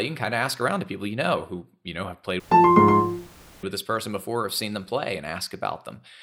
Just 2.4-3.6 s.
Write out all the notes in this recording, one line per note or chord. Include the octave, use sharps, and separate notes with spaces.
F3 A5
C6
G#2 C6
C6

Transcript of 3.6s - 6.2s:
with this person before have seen them play and ask about them.